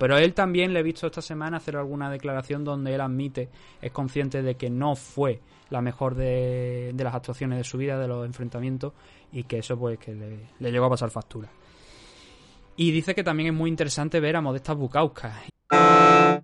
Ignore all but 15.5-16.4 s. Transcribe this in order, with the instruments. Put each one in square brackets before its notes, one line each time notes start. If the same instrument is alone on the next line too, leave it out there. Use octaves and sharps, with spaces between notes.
[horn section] D3 E3 F3 [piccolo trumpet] E6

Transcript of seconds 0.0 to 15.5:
Pero él también le he visto esta semana hacer alguna declaración donde él admite es consciente de que no fue la mejor de, de las actuaciones de su vida de los enfrentamientos y que eso pues que le, le llegó a pasar factura y dice que también es muy interesante ver a Modestas Bukauskas.